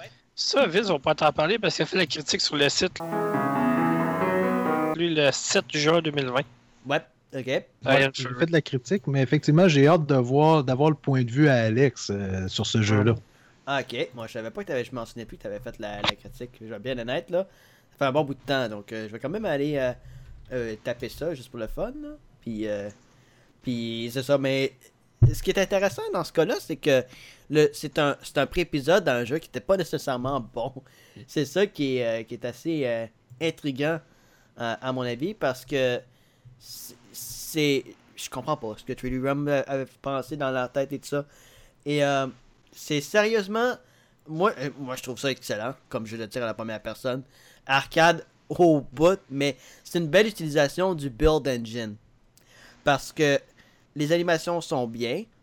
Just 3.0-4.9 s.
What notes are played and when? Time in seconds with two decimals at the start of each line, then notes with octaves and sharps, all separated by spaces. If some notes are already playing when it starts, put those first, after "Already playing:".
Already playing: E3
3.12 G#3
3.34 C#3
3.55 E2
3.77 E3
4.00 F#2
4.21 F#3
4.43 B3
4.65 D#3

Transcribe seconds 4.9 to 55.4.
lui, le 7 juin 2020. Ouais. OK. Ouais, j'ai fait de la critique, mais effectivement, j'ai hâte de voir, d'avoir le point de vue à Alex euh, sur ce jeu-là. Ah, ok. Moi, je savais pas que avais, je m'en souvenais plus que tu avais fait la, critique. Je vais bien honnête, là. Ça fait un bon bout de temps, donc je vais quand même aller taper ça juste pour le fun. Là. Puis, puis c'est ça, mais ce qui est intéressant dans ce cas-là, c'est que c'est un, un pré-épisode d'un jeu qui n'était pas nécessairement bon. C'est ça qui est, euh, qui est assez euh, intriguant, euh, à mon avis, parce que c'est. Je comprends pas ce que 3D Rum avait pensé dans leur tête et tout ça. Et c'est sérieusement. Moi, moi, je trouve ça excellent, comme je le dire à la première personne. Arcade au bout, mais c'est une belle utilisation du Build Engine. Parce que les animations sont bien.